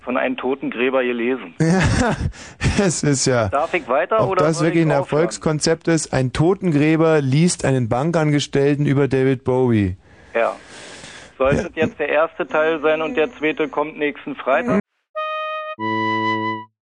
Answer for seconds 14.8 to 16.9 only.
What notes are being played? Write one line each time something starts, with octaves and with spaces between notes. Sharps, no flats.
D#5
A2 B5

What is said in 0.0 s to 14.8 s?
von einem Totengräber gelesen. Ja, es ist ja. Darf ich weiter Ob oder das wirklich ich ein? Erfolgskonzept ist, ein Totengräber liest einen Bankangestellten über David Bowie. Ja. Sollte jetzt der erste Teil sein und der zweite kommt nächsten Freitag?